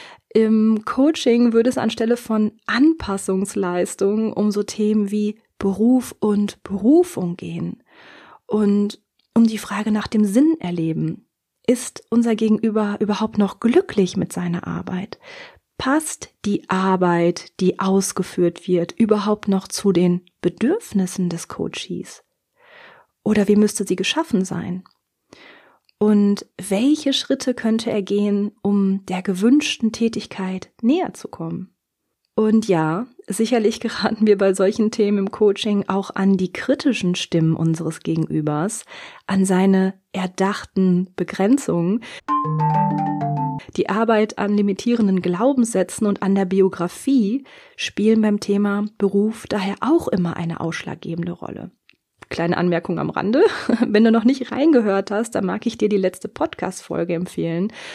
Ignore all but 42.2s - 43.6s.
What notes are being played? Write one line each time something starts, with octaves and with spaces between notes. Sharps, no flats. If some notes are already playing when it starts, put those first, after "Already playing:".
D4 C6
D#3
D#3 A5
G5
G3 A5
D4
G5
D4
D3 F5
C4 A5